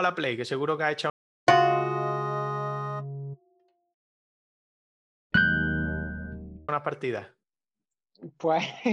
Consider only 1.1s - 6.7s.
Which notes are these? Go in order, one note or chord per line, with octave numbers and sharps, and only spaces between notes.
C#3 G#3 F4 F#4 D#5
D#1 D#2 F#3 G#3 F#6 G6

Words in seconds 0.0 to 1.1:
a la Play, que seguro que has hecho